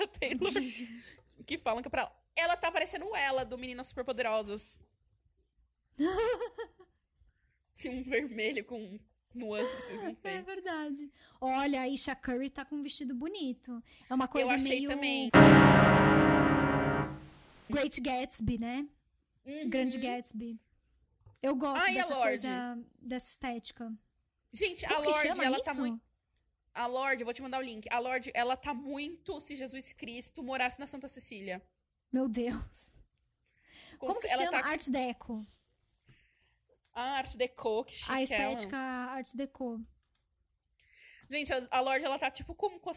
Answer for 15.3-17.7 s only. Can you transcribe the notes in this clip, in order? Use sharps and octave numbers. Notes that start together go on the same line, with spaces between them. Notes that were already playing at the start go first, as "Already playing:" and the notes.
G#1 D2 C#3 G3 D#4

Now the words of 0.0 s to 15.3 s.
da Taylor. que falam que é pra ela. Ela tá parecendo ela, do Meninas Superpoderosas. Se um vermelho com nuances, não É sei. verdade. Olha, a Isha Curry tá com um vestido bonito. É uma coisa achei meio também.